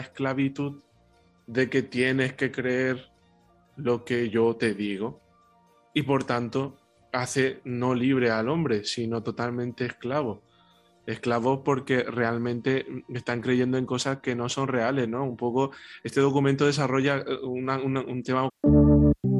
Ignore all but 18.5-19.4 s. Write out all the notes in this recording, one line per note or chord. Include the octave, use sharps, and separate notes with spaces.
D2 D3 A3 D4
C3 G3